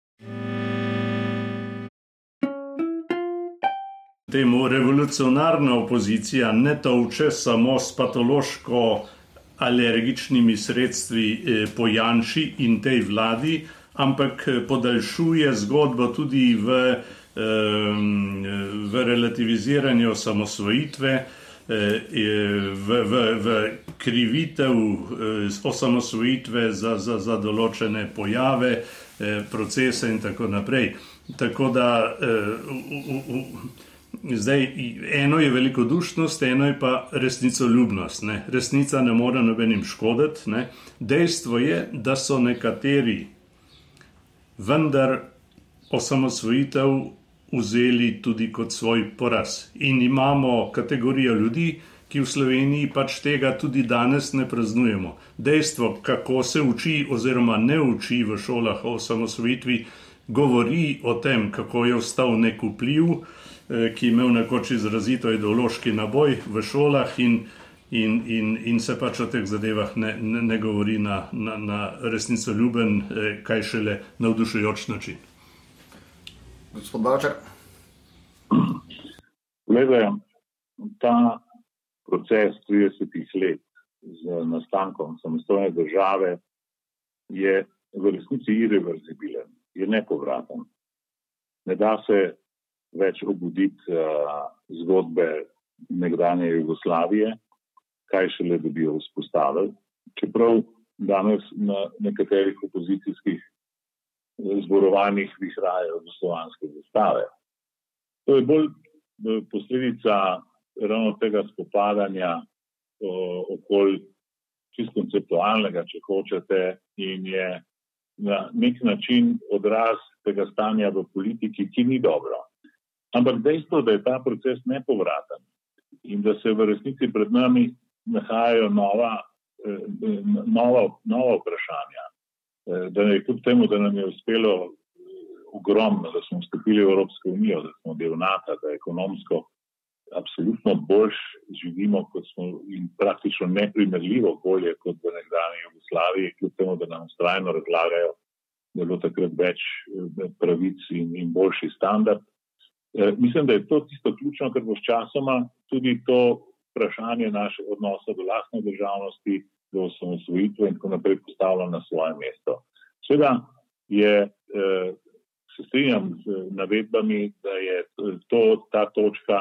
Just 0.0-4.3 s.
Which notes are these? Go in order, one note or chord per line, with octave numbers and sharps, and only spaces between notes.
A2 G3 B3
C#4
E4
F4
G5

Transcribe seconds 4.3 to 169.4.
temu revolucionarna opozicija ne tovče samo s patološko alergičnimi sredstvi po Janši in tej vladi, ampak eh, podaljšuje zgodbo tudi v, v relativiziranju osamosvojitve, eh, v, v, v krivitev eh, osamosvojitve za, za, za določene pojave, procese in tako naprej. Tako da zdaj eno je velikodušnost, eno je pa resnicoljubnost. Ne. Resnica ne more nobenim škoditi. Ne. Dejstvo je, da so nekateri vendar osamosvojitev vzeli tudi kot svoj poraz. In imamo kategorijo ljudi, ki v Sloveniji pač tega tudi danes ne praznujemo. Dejstvo, kako se uči oziroma ne uči v šolah o osamosvojitvi, govori o tem, kako je ostal nek vpliv, ki je imel nekoč izrazito ideološki naboj v šolah in in, in, in se pač o teh zadevah ne, ne, ne govori na, na, na resnico ljuben, eh, kaj šele navdušujoč način. Gospod Bačer. Gledaj, ta proces 30 let z nastankom samostojne države je v resnici irreverzibilen, je nepovraten. Ne da se več obuditi uh, zgodbe nekdanje Jugoslavije, kaj šele dobijo vzpostavili. Čeprav danes na nekaterih opozicijskih eh, zborovanjih vihrajajo slovanske zastave. To je bolj eh, posledica ravno tega spopadanja okoli čist konceptualnega, če hočete, in je na nek način odraz tega stanja v politiki, ki ni dobro. Ampak dejstvo, da je ta proces nepovraten in da se v resnici pred nami nahajajo nova, eh, nova, nova vprašanja. Eh, da je kljub temu, da nam je uspelo eh, ogromno, da smo vstopili v Evropsko unijo, da smo del NATO, da ekonomsko absolutno boljš živimo smo in praktično neprimerljivo bolje kot v nekdanji Jugoslaviji, kljub temu, da nam ustrajno razlagajo, da je bilo takrat več pravic in, in boljši standard. Mislim, da je to tisto ključno, kar bo s časoma tudi to vprašanje naše odnosa do lastne državnosti, do osamosvojitve in tako naprej postavljeno na svoje mesto. Sveda je, eh, se strinjam z navedbami, da je to, ta točka